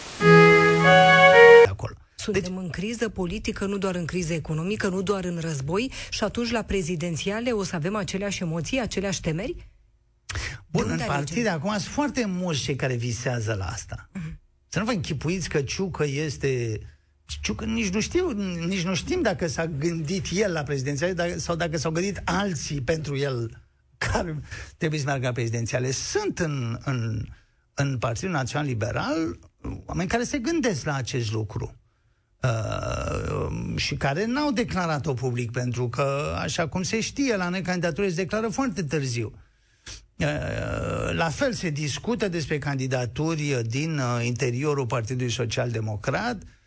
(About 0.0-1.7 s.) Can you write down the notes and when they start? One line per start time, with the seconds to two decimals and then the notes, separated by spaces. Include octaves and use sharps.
0.22 E3 G#4
0.82 C#5 F#5
1.33 A#4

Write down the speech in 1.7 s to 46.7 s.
acolo. Suntem deci, în criză politică, nu doar în criză economică, nu doar în război și atunci la prezidențiale o să avem aceleași emoții, aceleași temeri? Bun, în partide acum sunt foarte mulți cei care visează la asta. Uh-huh. Să nu vă închipuiți că Ciucă este Ciucă nici nu știu, nici nu știm dacă s-a gândit el la prezidențiale sau dacă s-au gândit alții pentru el care trebuie să meargă la prezidențiale. Sunt în, în, în Partidul Național Liberal oameni care se gândesc la acest lucru. Uh, și care n-au declarat-o public, pentru că, așa cum se știe, la noi candidatură se declară foarte târziu. Uh, la fel se discută despre candidaturi din uh, interiorul Partidului Social Democrat.